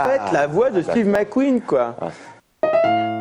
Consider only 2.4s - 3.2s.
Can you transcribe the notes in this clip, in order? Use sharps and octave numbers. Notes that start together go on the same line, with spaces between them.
D#5
E5
A2 F5